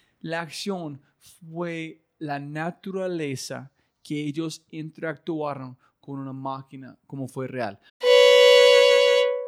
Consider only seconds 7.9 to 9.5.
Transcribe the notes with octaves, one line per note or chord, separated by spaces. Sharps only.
B4 C#5